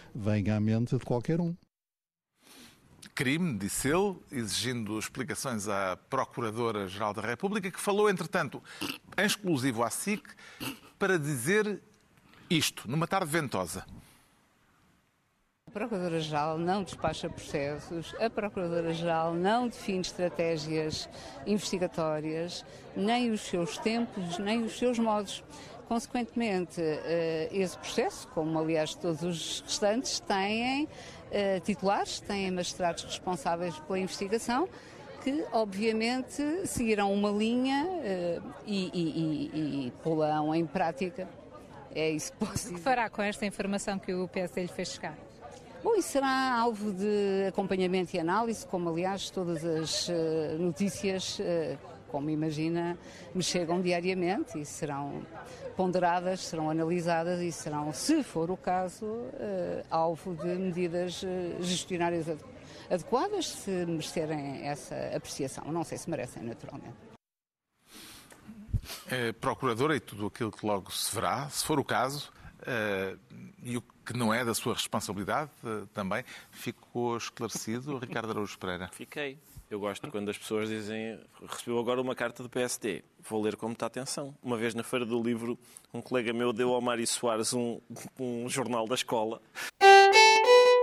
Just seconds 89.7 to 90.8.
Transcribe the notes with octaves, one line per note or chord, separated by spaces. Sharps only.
G4
A4
B4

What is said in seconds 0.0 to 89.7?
vêm à mente de qualquer um. Crime, disse ele, exigindo explicações à Procuradora-Geral da República, que falou, entretanto, em exclusivo à SIC, para dizer isto, numa tarde ventosa. A Procuradora-Geral não despacha processos, a Procuradora-Geral não define estratégias investigatórias, nem os seus tempos, nem os seus modos. Consequentemente, eh, esse processo, como aliás todos os restantes, têm eh, titulares, têm magistrados responsáveis pela investigação, que obviamente seguirão uma linha eh, e, e, e, e pô-la em prática. É isso que posso O que dizer. fará com esta informação que o PSD lhe fez chegar? Bom, isso será alvo de acompanhamento e análise, como aliás todas as notícias, como imagina, me chegam diariamente e serão ponderadas, serão analisadas e serão, se for o caso, eh, alvo de medidas eh, gestionárias ade- adequadas, se merecerem essa apreciação. Não sei se merecem, naturalmente. Eh, Procuradora e tudo aquilo que logo se verá, se for o caso, eh, e o que não é da sua responsabilidade eh, também, ficou esclarecido, Ricardo Araújo Pereira. Fiquei. Eu gosto quando as pessoas dizem recebeu agora uma carta do PSD. Vou ler com muita atenção. Uma vez na Feira do Livro, um colega meu deu ao Mário Soares um, um jornal da escola